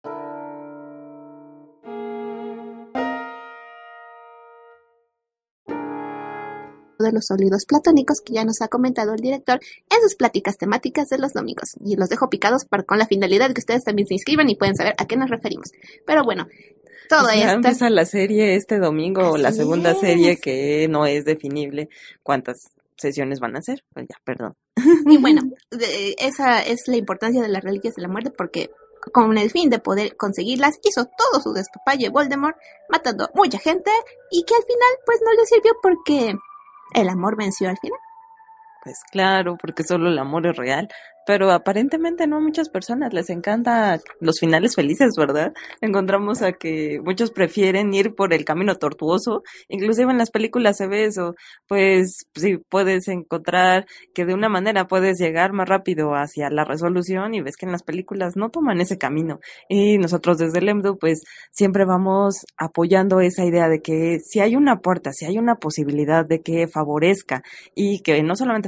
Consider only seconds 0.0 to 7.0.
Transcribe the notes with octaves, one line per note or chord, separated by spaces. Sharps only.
D3 E4 A4 A#4
A#3 G#4
C4 A#4 D#5 F5
A2 D3 D4 G#4 A#4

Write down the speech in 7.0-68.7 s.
de los sólidos platónicos que ya nos ha comentado el director en sus pláticas temáticas de los domingos. Y los dejo picados para, con la finalidad de que ustedes también se inscriban y pueden saber a qué nos referimos. Pero bueno, todo Pues ya empieza la serie este domingo, la segunda es. serie que no es definible cuántas sesiones van a ser. Pues ya, perdón. Y bueno, de- esa es la importancia de las reliquias de la muerte porque con el fin de poder conseguirlas hizo todo su despapalle Voldemort matando mucha gente y que al final pues no le sirvió porque el amor venció al final. Pues claro, porque solo el amor es real. Pero aparentemente no a muchas personas les encanta los finales felices, ¿verdad? Encontramos a que muchos prefieren ir por el camino tortuoso. Inclusive en las películas se ve eso. Pues sí puedes encontrar que de una manera puedes llegar más rápido hacia la resolución y ves que en las películas no toman ese camino. Y nosotros desde el EMDU pues siempre vamos apoyando esa idea de que si hay una puerta, si hay una posibilidad de que favorezca y que no solamente